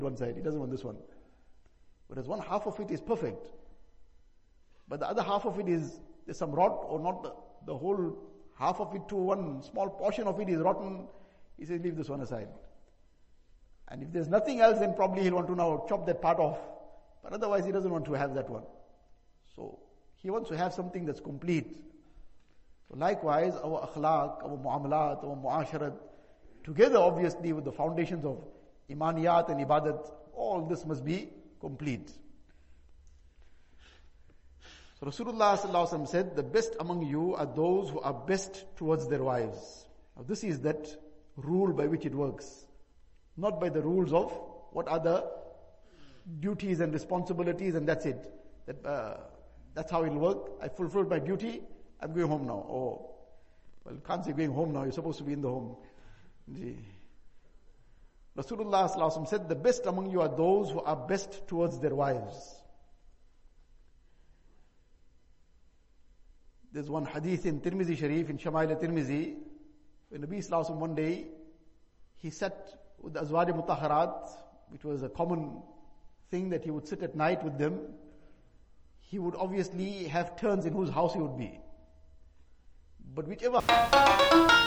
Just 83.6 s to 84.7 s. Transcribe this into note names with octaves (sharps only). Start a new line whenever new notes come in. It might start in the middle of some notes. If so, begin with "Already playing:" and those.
A#3
C#4
G3
C#5
E4
A#4